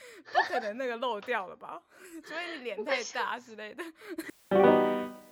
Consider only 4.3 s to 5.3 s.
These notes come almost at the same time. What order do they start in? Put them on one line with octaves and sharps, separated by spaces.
G3 F#4 G4 B3 D#4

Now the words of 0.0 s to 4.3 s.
不可能那个漏掉了吧？所以你脸太大之类的。